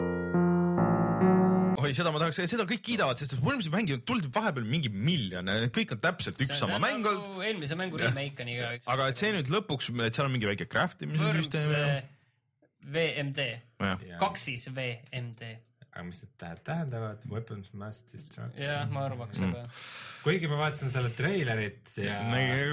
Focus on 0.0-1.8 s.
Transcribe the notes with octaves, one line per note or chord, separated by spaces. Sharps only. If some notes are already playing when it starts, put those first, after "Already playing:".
Already playing: F2 A#4
F3
A1
F#3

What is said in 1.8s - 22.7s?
oi, seda ma tahaks, seda kõik kiidavad, sest Wormsi mänge tulid vahepeal mingi miljon, kõik on täpselt üks sama mäng olnud. Nagu eelmise mängu remake on iga aga et see nüüd lõpuks, et seal on mingi väike craft imise süsteem. Äh, VMD, kaks siis VMD aga mis need tähendavad, weapons mass destruction? jah, ma arvaks seda. Mm.. kuigi ma vaatasin selle treilerit ja,